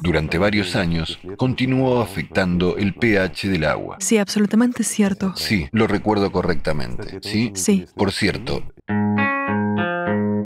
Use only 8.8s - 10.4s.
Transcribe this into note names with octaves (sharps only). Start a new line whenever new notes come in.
G#2
C#4
G#2
F3
G#2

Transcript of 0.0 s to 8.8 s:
Durante varios años continuó afectando el pH del agua. Sí, absolutamente cierto. Sí, lo recuerdo correctamente. ¿Sí? Sí. Por cierto,